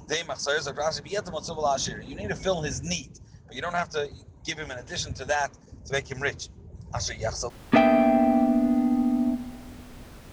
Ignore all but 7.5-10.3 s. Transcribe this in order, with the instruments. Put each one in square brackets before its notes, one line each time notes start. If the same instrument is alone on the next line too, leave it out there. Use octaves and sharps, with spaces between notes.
[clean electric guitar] A#3 B3 D4 E5 G5